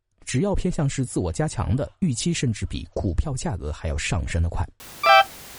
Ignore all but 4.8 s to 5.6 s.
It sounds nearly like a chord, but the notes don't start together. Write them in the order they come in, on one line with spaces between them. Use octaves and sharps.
D6 E5 G5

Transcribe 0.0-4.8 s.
只要偏向是自我加强的，预期甚至比股票价格还要上升的快，